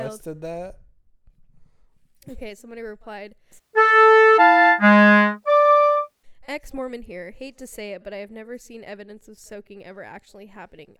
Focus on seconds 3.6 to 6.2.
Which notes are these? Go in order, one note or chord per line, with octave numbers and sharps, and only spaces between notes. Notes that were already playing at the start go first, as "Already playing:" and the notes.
A4
E4 F5 A5
G#3
D5 D6